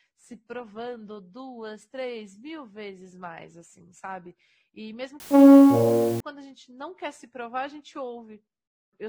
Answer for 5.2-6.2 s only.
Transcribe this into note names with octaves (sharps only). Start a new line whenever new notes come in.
C#4
A#2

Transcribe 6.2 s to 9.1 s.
quando a gente não quer se provar, a gente ouve. Eu